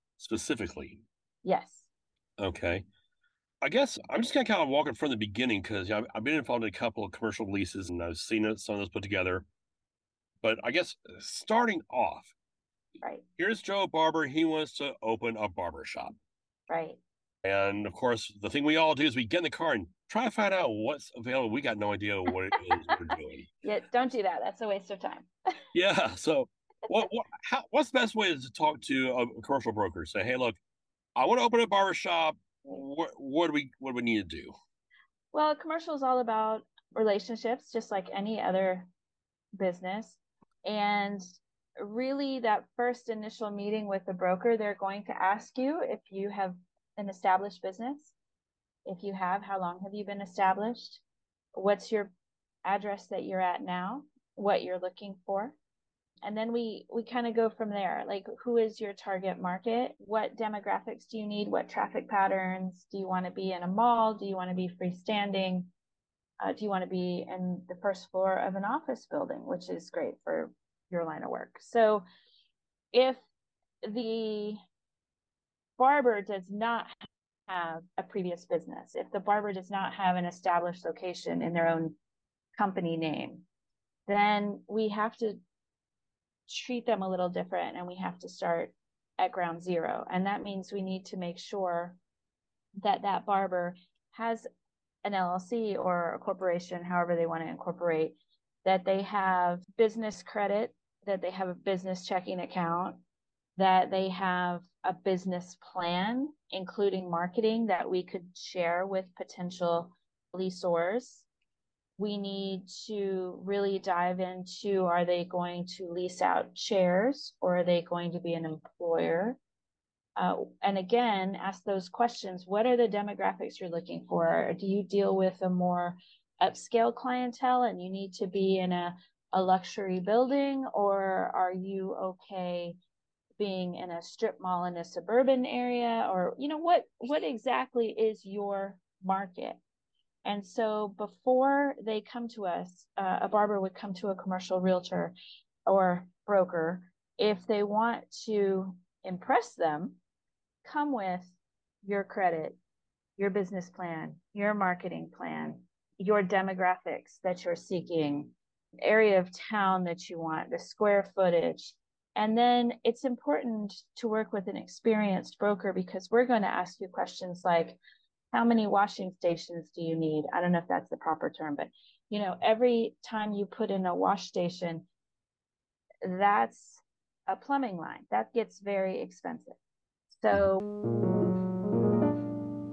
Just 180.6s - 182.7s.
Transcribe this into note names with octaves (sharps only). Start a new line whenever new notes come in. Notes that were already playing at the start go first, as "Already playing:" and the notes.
Already playing: G#3
A#2 A#3
G#3
F#3
G#3
F#3
G#3
A#2 A#3
G#3 G#4
A#3 A#4
D4 D5